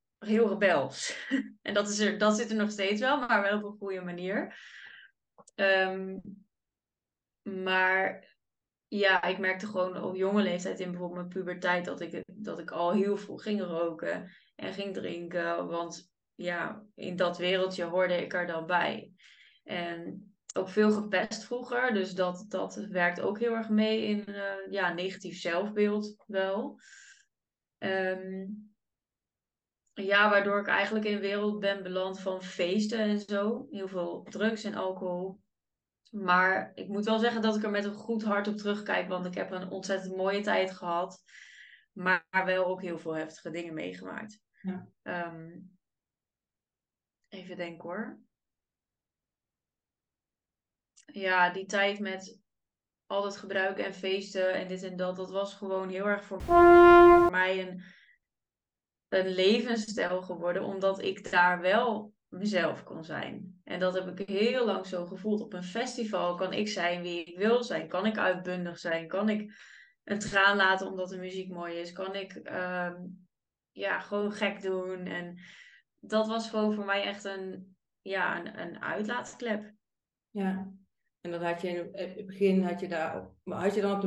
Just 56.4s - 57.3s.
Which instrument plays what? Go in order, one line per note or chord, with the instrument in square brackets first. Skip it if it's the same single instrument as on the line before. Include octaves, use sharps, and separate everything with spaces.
[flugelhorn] F4